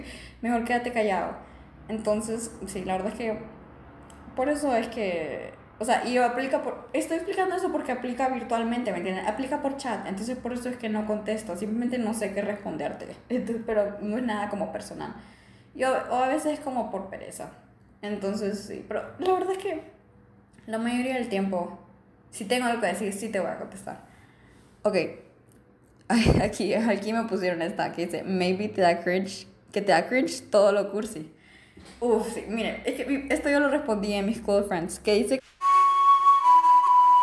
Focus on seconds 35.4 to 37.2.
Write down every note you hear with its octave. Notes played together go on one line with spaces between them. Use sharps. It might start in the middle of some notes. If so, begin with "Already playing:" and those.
C#6
B5
B5
C#6
B5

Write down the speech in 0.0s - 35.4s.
mejor quédate callado. Entonces, sí, la verdad es que por eso es que, o sea, y aplica por, estoy explicando eso porque aplica virtualmente, ¿me entiendes? Aplica por chat, entonces por eso es que no contesto, simplemente no sé qué responderte, pero no es nada como personal. Yo, o a veces es como por pereza. Entonces, sí, pero la verdad es que la mayoría del tiempo, si tengo algo que decir, sí te voy a contestar. Ok. Aquí, aquí me pusieron esta que dice, maybe te da cringe, que te da cringe todo lo cursi. Uf, sí, miren, es que esto yo lo respondí en mis school friends, que dice